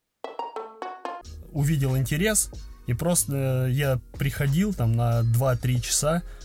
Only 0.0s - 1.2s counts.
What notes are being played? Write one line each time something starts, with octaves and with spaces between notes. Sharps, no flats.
E5
A#5
A3
F#4
F4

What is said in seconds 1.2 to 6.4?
увидел интерес, и просто э, я приходил там на 2-3 часа